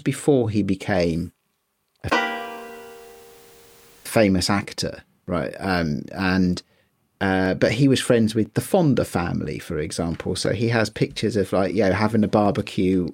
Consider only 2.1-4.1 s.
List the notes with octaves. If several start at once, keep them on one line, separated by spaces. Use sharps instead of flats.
A#3 G4 A#4 B4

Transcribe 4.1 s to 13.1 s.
famous actor, right? Um, and uh, but he was friends with the Fonda family, for example. So he has pictures of like you know having a barbecue,